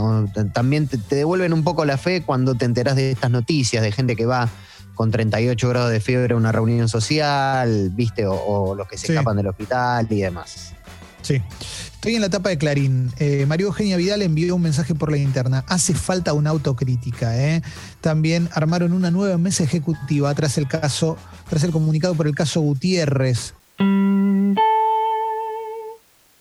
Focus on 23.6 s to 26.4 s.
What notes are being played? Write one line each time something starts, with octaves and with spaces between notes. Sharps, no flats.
G3
A4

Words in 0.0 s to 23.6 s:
también te, devuelven un poco la fe cuando te enteras de estas noticias, de gente que va con 38 grados de fiebre una reunión social, viste, o, los que se escapan del hospital y demás. Sí. Estoy en la etapa de Clarín. Eh, María Eugenia Vidal envió un mensaje por la interna. Hace falta una autocrítica. ¿eh? También armaron una nueva mesa ejecutiva tras el caso, tras el comunicado por el caso Gutiérrez.